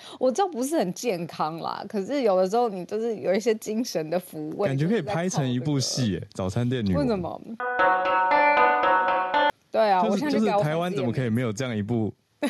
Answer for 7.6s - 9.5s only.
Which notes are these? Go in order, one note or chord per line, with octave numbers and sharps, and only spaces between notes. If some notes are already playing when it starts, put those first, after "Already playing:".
Already playing: B3
F#3
F#3
D4
B3
F#3
F#3
D4